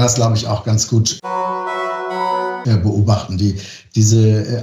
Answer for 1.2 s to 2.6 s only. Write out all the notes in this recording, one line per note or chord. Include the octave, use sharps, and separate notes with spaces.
F#3 F#4 B4
F#3
F#4 B4 E5
F#3
F#3 F#5 B5
B3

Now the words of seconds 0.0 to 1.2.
das, glaube ich, auch ganz gut